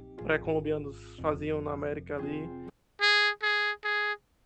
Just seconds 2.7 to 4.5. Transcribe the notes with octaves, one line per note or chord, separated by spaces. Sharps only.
G#4
G#4
G#4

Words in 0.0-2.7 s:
pré-colombianos faziam na América ali